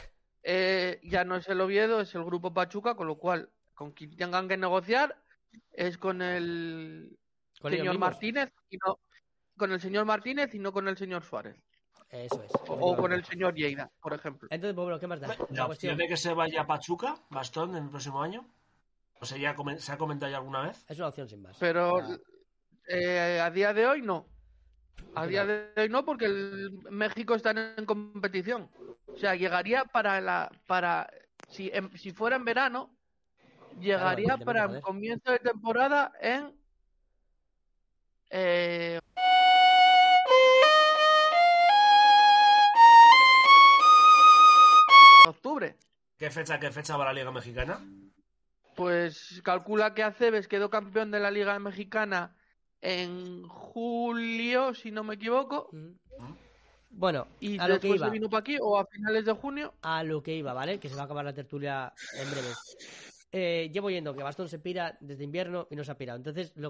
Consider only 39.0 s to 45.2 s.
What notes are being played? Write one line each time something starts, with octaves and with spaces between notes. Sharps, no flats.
F#5
C5
D#5
D#5
F5
G#5
A#5
C6
C#6
D#6
C#6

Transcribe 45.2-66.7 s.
octubre. ¿Qué fecha, qué fecha va la Liga Mexicana? Pues calcula que Aceves quedó campeón de la Liga Mexicana en julio, si no me equivoco, mm. Bueno, y a lo que iba. se vino para aquí o a finales de junio. a lo que iba, ¿vale? Que se va a acabar la tertulia en breve. Eh, llevo yendo que Bastón se pira desde invierno y no se ha pirado. Entonces, lo